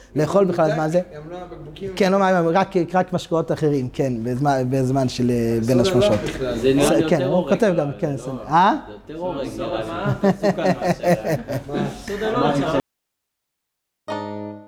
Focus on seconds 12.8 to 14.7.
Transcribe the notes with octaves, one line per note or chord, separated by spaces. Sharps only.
G#2 D4 D#4 D#5